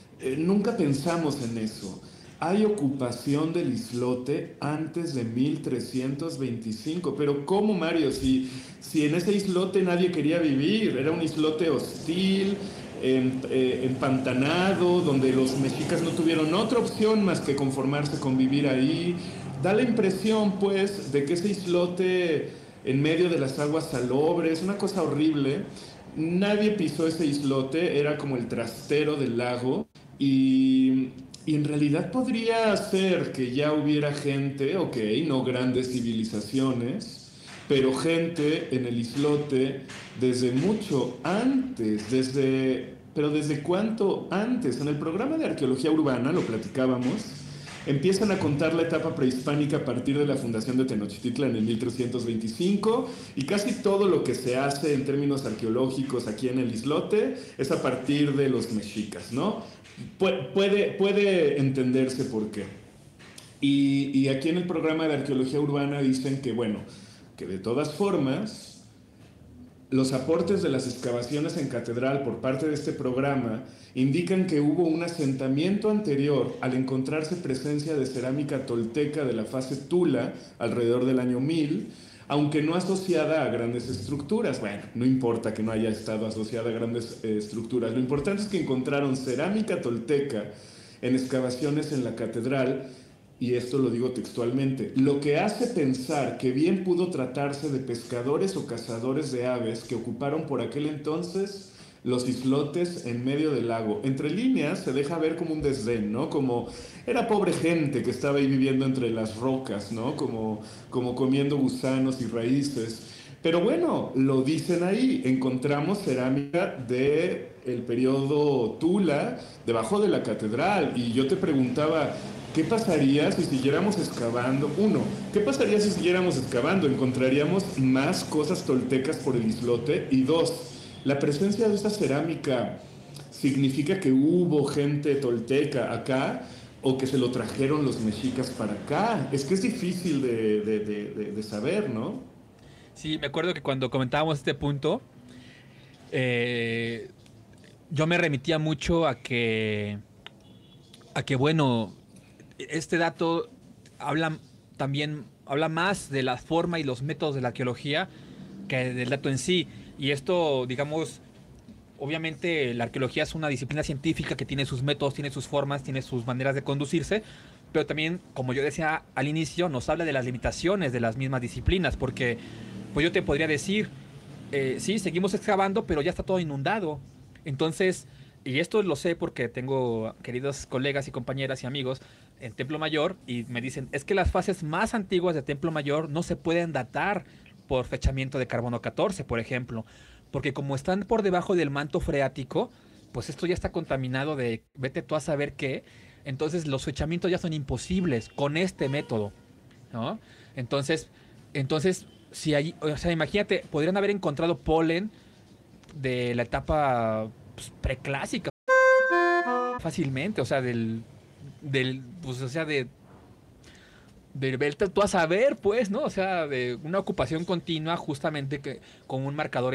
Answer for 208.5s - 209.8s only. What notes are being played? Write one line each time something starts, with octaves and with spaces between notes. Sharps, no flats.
C5
F4
B3